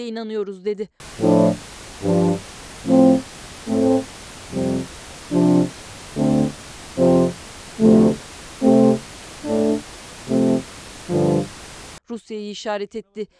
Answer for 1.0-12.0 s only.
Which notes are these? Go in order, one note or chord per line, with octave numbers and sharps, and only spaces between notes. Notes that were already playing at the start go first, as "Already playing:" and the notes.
A2 F3 D4
G2 F3 D4
A2 F3 A3 C4
A2 A3 C4
F2 C3 G3 C4
C3 F3 D4
D2 D3 A3 C4
F2 C3 F3 C4
D2 C3 F3 A3
C3 A3 C4
A2 A3 D4
C3 F3 A3 C4
G2 D3 F3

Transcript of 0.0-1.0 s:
de inanıyoruz dedi.